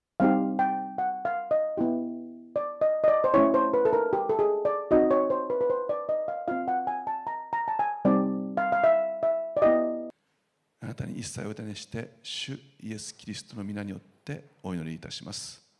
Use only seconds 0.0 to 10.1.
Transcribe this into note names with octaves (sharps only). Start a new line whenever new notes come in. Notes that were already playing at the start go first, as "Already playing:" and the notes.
G3 C4 D#4 G4 F5
G5
F#5
F5
D#5
B3 E4 G4
D5
D#5
D#5
D5
C5
A3 C#4 E4 C#5
C5
B4
A4
A#4
G4
A4
G#4
D5
C4 D#4 F#4 D#5
C#5
C5
B4
B4
C5
D5
D#5
F5
C4 F4 F5
F#5
G#5
A5
A#5
A#5
A5
G#5
G3 C4 D#4 G4 D5
F5
F5
E5
E5
D5
B3 E4 G4 D#5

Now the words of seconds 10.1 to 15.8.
あなたに一切お委ねして主イエス・キリストの皆によってお祈りいたします。